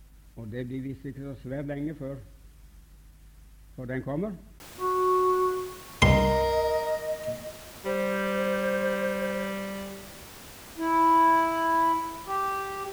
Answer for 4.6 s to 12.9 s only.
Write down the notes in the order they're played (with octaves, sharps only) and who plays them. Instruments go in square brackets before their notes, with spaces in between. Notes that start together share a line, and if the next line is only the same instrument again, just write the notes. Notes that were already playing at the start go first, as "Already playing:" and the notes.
[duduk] F#4
[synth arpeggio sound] C2 G2 G3 [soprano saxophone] A#4 [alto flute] D#5 [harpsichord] C6
[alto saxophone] G3 [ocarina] C5
[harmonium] E4
G4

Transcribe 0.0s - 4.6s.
og det blir visst ikke så svært lenge før, før den kommer.